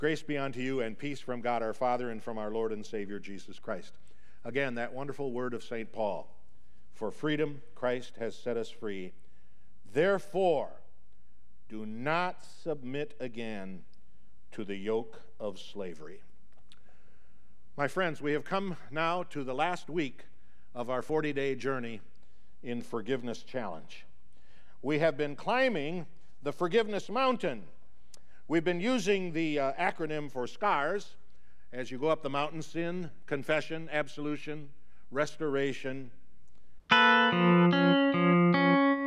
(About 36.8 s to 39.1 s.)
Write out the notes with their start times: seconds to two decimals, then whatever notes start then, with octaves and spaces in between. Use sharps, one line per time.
36.91 A#3 A4 B4
37.32 F3
37.73 C#4
38.14 F3
38.54 C#4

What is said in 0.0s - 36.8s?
Grace be unto you and peace from God our Father and from our Lord and Savior Jesus Christ. Again, that wonderful word of St. Paul For freedom, Christ has set us free. Therefore, do not submit again to the yoke of slavery. My friends, we have come now to the last week of our 40 day journey in Forgiveness Challenge. We have been climbing the Forgiveness Mountain. We've been using the uh, acronym for SCARS as you go up the mountain sin, confession, absolution, restoration.